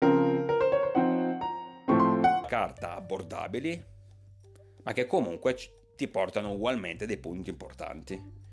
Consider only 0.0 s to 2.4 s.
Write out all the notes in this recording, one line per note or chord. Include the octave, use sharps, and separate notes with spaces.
C#3 F3 C4 A#4
A#4
C5
C#5
C5
F3 C4 D#4 F#5
A#5
A2 F3 A3 C4 C#6
C6
F#5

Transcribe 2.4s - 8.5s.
carta abbordabili, ma che comunque ti portano ugualmente dei punti importanti.